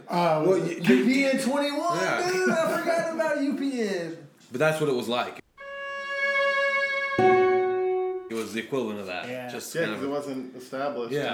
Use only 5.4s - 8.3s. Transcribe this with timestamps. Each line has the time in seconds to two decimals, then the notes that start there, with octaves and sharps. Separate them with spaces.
5.63 C#5
7.19 F#4